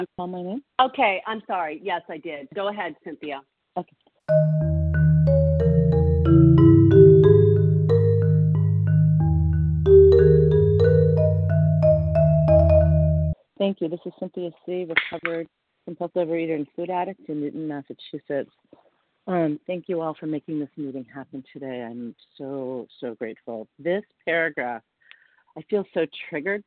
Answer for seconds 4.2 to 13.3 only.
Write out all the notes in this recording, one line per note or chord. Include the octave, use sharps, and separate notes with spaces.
D#3 D#5
E2
D#3
E2 C#5
C#3 E3 A#4
E2 A#4
C#3 E3 E4
G#2 E4
D#3 G4
G#2 G#4
D#3
G#2 A#4
D#3
G#2
D#3
E2
D#3
E2 G4
A#4
D#3 G#4
G2 G#4
A#4
D#3 B4
G2 D#5
D#3 E5
E2 D#5
D#3 E5
E2 D#5
E5
D#5
D#3